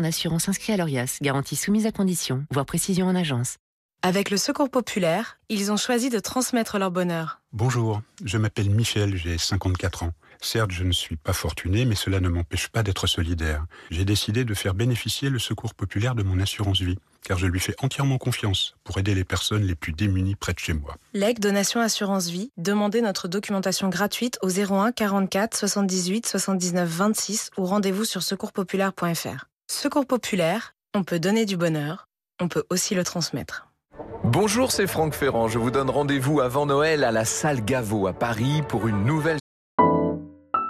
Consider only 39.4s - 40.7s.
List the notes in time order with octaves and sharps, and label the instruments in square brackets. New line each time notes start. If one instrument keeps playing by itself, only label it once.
[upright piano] F2 E3 A3 D4 B5
E6